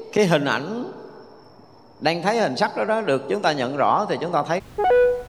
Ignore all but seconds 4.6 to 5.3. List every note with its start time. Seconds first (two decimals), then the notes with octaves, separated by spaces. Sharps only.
4.78 G#4
4.84 F#5
4.90 B4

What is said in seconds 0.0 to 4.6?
cái hình ảnh đang thấy hình sắc đó đó được chúng ta nhận rõ thì chúng ta thấy